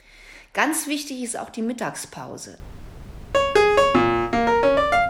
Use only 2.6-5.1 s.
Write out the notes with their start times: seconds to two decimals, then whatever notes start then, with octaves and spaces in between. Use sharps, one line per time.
3.35 C#5
3.55 G#4
3.77 C#5
3.95 A#2
4.33 A#3
4.47 A#4
4.63 C#4
4.77 D5
4.92 F5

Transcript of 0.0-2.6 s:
Ganz wichtig ist auch die Mittagspause.